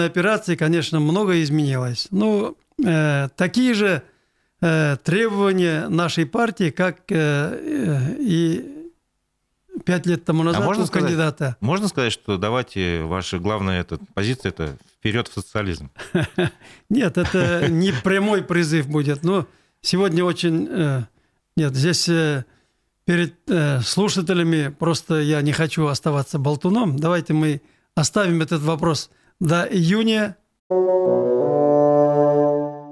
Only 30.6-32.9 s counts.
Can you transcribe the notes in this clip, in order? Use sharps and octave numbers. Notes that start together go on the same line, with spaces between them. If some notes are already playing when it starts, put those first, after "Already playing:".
F#3
F#3
B2
B2
D3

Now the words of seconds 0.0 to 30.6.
операции, конечно, много изменилось. Ну, э, такие же Э, требования нашей партии, как э, э, и пять лет тому назад а можно сказать, кандидата. Можно сказать, что давайте ваша главная эта позиция это вперед в социализм? Нет, это не прямой призыв будет. Но сегодня очень нет, здесь перед слушателями просто я не хочу оставаться болтуном. Давайте мы оставим этот вопрос до июня